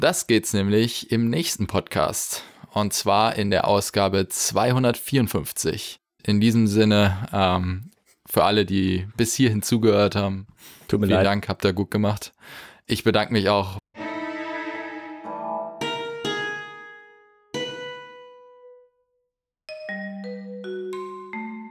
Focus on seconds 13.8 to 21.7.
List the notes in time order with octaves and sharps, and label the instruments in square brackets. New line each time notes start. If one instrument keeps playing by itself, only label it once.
[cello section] D#4 E4 A4
[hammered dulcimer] G#5
E3 G3 A3
[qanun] A#4
G#4
B4
[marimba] D#5
G3
B4
F#4
C6
A3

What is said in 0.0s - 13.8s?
das geht's nämlich im nächsten Podcast. Und zwar in der Ausgabe 254. In diesem Sinne, ähm, für alle, die bis hierhin zugehört haben. Tut mir Vielen leid. Dank, habt ihr gut gemacht. Ich bedanke mich auch